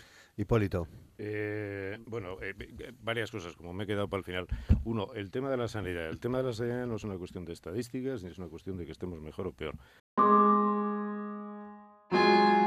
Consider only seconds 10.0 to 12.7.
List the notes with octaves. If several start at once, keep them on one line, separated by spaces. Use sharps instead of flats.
G#3 C6 D6
F#3 G#3 F4 G#5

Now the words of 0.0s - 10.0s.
Hipólito. Eh, bueno, eh, varias cosas, como me he quedado para el final. Uno, el tema de la sanidad. El tema de la sanidad no es una cuestión de estadísticas, ni es una cuestión de que estemos mejor o peor.